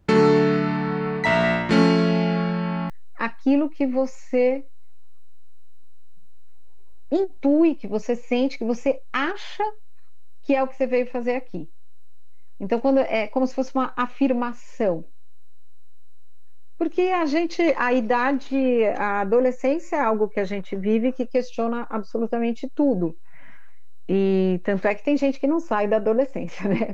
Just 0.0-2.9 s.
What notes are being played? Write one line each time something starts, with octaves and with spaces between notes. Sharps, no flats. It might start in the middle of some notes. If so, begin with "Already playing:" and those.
D3 F#3 A3 A4
A#1 E5 A#5 B6
F3 A3 C#4